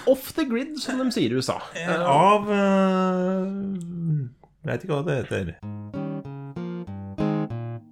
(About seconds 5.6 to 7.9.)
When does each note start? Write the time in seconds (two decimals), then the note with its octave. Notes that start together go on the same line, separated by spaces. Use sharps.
5.63 G#2
5.94 D#3 G3 C#4
6.25 C#3
6.56 F3 A#3
6.87 G2
7.18 D#3 G#3 C4 D#4
7.50 A#2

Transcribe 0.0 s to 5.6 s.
Off the grid, som de sier i USA. Uh, av uh, Veit ikke hva det heter.